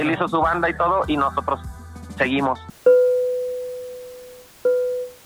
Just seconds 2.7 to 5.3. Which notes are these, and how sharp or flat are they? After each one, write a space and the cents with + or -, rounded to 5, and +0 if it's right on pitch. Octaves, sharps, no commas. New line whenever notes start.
B4 +20
B4 +15